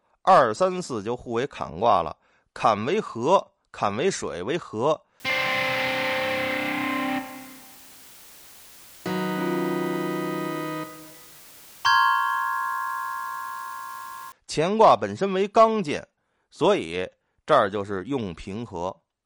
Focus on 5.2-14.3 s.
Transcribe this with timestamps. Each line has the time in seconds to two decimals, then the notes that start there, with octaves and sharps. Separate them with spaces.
5.25 C4 D4
9.06 D#3 F#3 D#4 B4
9.37 C#4 F4
11.85 A#5 C6 C#6 F6 G6 G#6